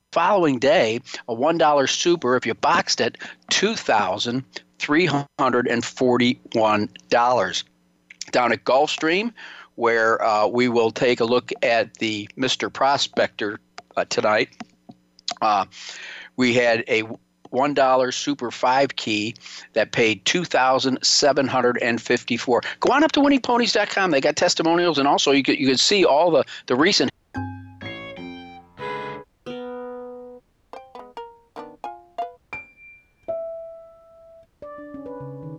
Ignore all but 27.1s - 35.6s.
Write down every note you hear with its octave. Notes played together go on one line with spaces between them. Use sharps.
G2 C4 G#5 G6
A1 C#5 C7
F2 G5
C#2 D3 G#4 B4
B3 A#4
C5 G5
G#3 B3
A#4
D#3 B3 D4
F4 G#5
B4 F5
D7
E5
D5
D4
C#4
B4
C#3
D#3